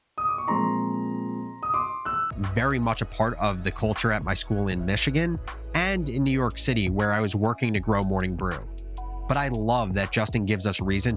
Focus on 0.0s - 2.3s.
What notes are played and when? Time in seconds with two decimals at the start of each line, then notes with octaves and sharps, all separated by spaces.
0.18 D#6
0.29 D6
0.38 C#6
0.47 A#2 F3 G#3 C4 A#5 C6
1.63 D#6
1.74 C6 D6
2.05 E6 F#6